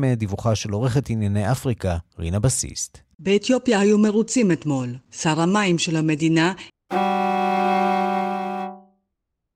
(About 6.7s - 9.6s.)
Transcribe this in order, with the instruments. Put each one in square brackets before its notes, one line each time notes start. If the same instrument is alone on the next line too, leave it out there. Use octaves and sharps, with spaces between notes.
[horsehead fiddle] G3 F#4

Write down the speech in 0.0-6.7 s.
אה, דיווחה של עורכת ענייני אפריקה, רינה בסיסט. באתיופיה היו מרוצים אתמול. שר המים של המדינה